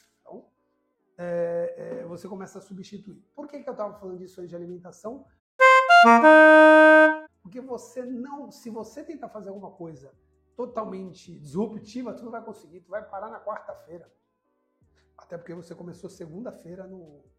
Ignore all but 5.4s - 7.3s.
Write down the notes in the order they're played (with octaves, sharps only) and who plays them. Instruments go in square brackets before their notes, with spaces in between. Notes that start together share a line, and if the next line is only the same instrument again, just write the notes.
[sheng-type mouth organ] C5
F5
A#3
D#4